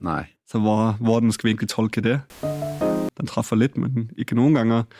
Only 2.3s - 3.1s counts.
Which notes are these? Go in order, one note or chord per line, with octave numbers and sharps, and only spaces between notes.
D3 D#5
E5
F3 G#3 C4 D#4 D#5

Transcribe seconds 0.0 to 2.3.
Nei. Så hvordan skal vi egentlig tolke det?